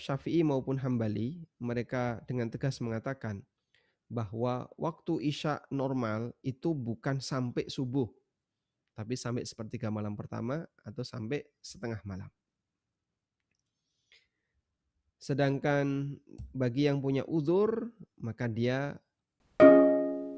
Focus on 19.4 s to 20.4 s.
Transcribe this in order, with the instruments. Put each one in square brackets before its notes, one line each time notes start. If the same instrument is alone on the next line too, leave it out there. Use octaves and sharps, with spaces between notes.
[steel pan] C#4 F4 G#4 D#5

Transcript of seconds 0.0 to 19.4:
syafi'i maupun hambali, mereka dengan tegas mengatakan bahwa waktu isya normal itu bukan sampai subuh, tapi sampai sepertiga malam pertama atau sampai setengah malam. Sedangkan bagi yang punya uzur, maka dia